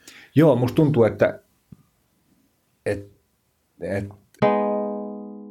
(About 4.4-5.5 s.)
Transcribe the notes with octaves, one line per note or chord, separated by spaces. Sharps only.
G#3 B3 D#4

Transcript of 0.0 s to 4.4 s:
Joo, musta tuntuu, että, että, että,